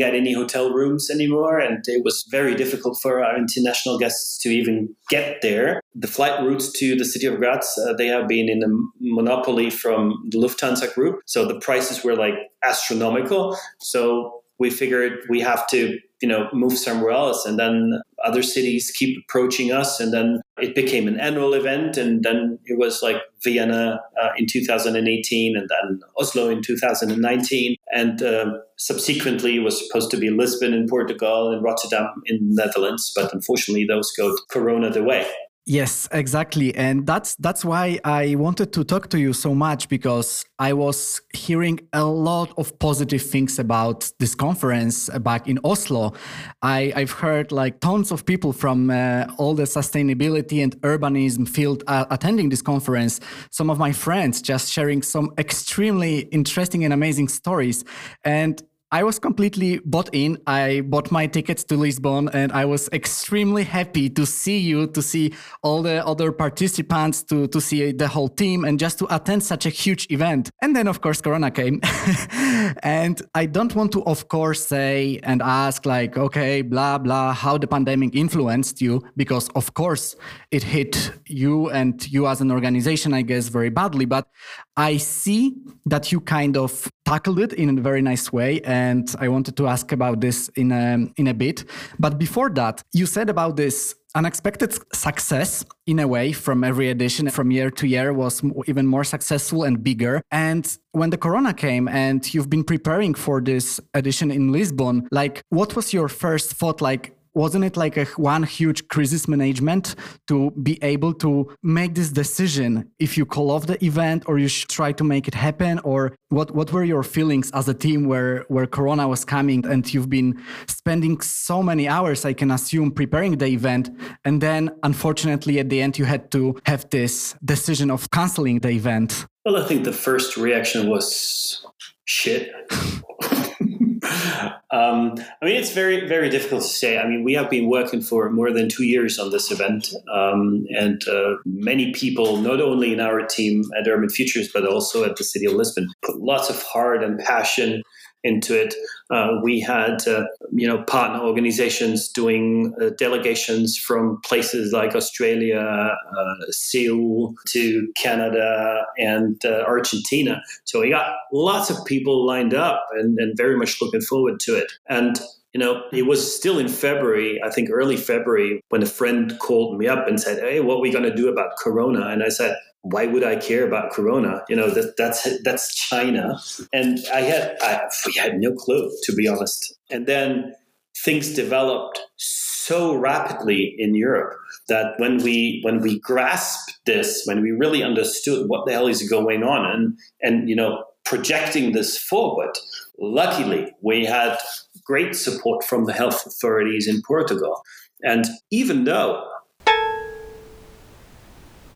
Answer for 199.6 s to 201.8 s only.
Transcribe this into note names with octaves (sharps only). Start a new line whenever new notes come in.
A4 A#4 G#5 A5